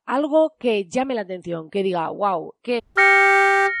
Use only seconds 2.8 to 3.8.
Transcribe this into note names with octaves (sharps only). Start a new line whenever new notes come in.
G4 F6 A#6 C#7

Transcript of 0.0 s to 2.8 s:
algo que llame la atención, que diga, wow, ¿qué